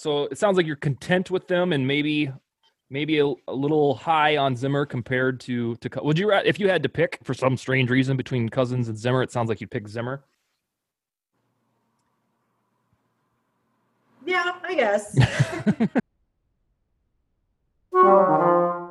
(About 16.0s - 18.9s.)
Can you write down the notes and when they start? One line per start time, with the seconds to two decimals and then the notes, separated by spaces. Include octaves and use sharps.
17.93 F#4
18.04 G3
18.16 F#3
18.27 D#3
18.38 F3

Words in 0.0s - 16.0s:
So it sounds like you're content with them, and maybe, maybe a, a little high on Zimmer compared to to. Would you if you had to pick for some strange reason between Cousins and Zimmer? It sounds like you'd pick Zimmer. yeah i guess